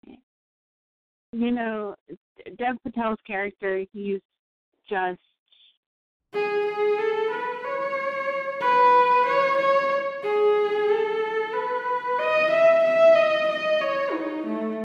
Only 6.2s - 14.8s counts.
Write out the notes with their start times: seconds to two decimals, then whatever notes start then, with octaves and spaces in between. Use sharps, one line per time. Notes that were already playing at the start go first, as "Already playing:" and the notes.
6.33 G#4
6.66 G#4
6.98 A4
7.31 B4
7.64 C#5
8.60 B4
9.26 C#5
9.58 C#5
10.23 G#4
10.89 A4
11.53 B4
12.19 D#5
12.51 E5
12.84 E5
13.15 D#5
13.48 D#5
13.81 C#5
14.13 D#4
14.46 A3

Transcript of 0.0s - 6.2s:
you know Dev Patel's character he's just